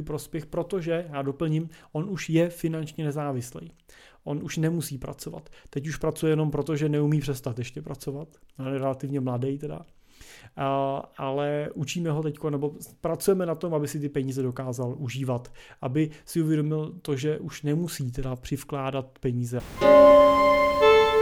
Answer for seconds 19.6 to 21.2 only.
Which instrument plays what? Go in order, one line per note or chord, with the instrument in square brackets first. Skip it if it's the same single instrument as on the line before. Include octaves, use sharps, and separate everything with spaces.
[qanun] G#3 C#4 [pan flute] D5 [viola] C6
[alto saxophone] A4